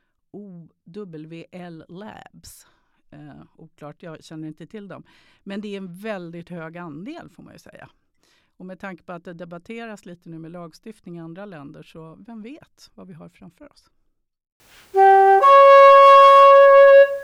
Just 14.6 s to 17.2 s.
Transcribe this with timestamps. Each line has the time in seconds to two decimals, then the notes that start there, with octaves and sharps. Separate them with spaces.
14.95 G4
15.41 C#5 C#6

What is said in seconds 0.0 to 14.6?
OWL Labs. Eh, oklart, jag känner inte till dem. Men det är en väldigt hög andel får man ju säga. Och med tanke på att det debatteras lite nu med lagstiftning i andra länder så vem vet vad vi har framför oss.